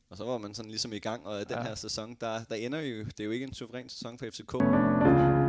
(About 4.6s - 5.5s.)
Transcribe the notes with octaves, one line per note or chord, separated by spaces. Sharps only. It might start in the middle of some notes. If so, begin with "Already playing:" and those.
Already playing: F1 F2 A3 B3 C#4
D4
D4
C#2 C#3 F4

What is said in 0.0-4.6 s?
Og så var man sådan ligesom i gang, og den ja. her sæson, der, der ender jo, det er jo ikke en suveræn sæson for FCK,